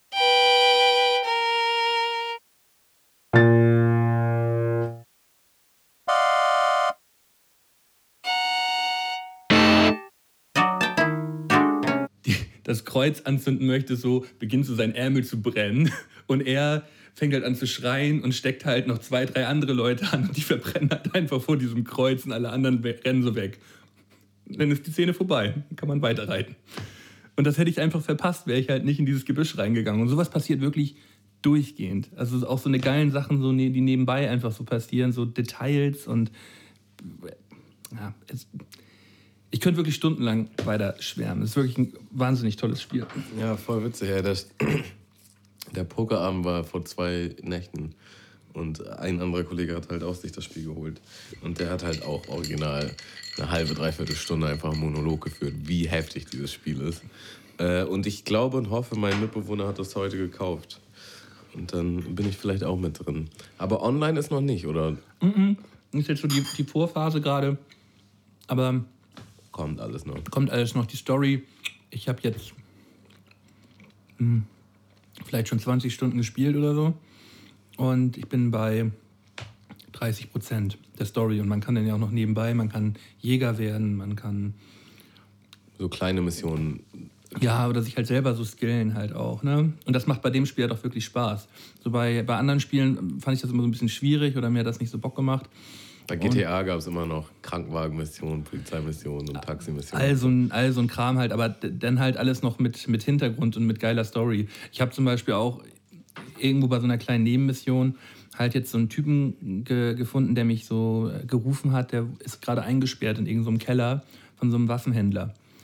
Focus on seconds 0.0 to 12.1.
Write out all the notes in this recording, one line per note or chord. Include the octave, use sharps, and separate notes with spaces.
B4 G5
A#4
A#2 A6
D5 D#5 F5 F#5 C6
F#5 A#5
A3 D#4 G4 A5
F#3 F#4 D5 D#5
G5 A5
D#3 E4
G#3 A3 D4 F#4 G4
C3 C#4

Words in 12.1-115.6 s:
die, das Kreuz anzünden möchte, so beginnt so sein Ärmel zu brennen und er fängt halt an zu schreien und steckt halt noch zwei, drei andere Leute an und die verbrennen halt einfach vor diesem Kreuz und alle anderen rennen so weg. Dann ist die Szene vorbei, dann kann man weiterreiten. Und das hätte ich einfach verpasst, wäre ich halt nicht in dieses Gebüsch reingegangen. Und sowas passiert wirklich durchgehend. Also auch so eine geilen Sachen, so, ne, die nebenbei einfach so passieren, so Details und ja, es, ich könnte wirklich stundenlang weiter schwärmen. Es ist wirklich ein wahnsinnig tolles Spiel. Ja, voll witzig. Ja, das, der Pokerabend war vor zwei Nächten und ein anderer Kollege hat halt auch sich das Spiel geholt. Und der hat halt auch original eine halbe, dreiviertel Stunde einfach einen Monolog geführt, wie heftig dieses Spiel ist. Äh, und ich glaube und hoffe, mein Mitbewohner hat das heute gekauft. Und dann bin ich vielleicht auch mit drin. Aber online ist noch nicht, oder? Mm -mm. Ist jetzt so die, die Vorphase gerade. Aber. Kommt alles noch. Kommt alles noch. Die Story. Ich habe jetzt. Hm, vielleicht schon 20 Stunden gespielt oder so. Und ich bin bei 30 Prozent der Story. Und man kann dann ja auch noch nebenbei, man kann Jäger werden, man kann. So kleine Missionen. Ja, oder sich halt selber so skillen halt auch. Ne? Und das macht bei dem Spiel halt auch wirklich Spaß. So bei, bei anderen Spielen fand ich das immer so ein bisschen schwierig oder mir hat das nicht so Bock gemacht. Bei GTA gab es immer noch Krankenwagenmissionen, Polizeimissionen und Taximissionen. Also, also ein Kram halt, aber dann halt alles noch mit, mit Hintergrund und mit geiler Story. Ich habe zum Beispiel auch irgendwo bei so einer kleinen Nebenmission halt jetzt so einen Typen ge gefunden, der mich so äh, gerufen hat, der ist gerade eingesperrt in irgendeinem so Keller von so einem Waffenhändler.